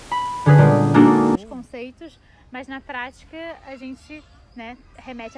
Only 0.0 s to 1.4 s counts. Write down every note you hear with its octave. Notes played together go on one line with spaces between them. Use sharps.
B5
D3 C#4 G#4 B4
A#2 G3 G#3 B3
G#3 A#3 D4 D#4 F#4 A4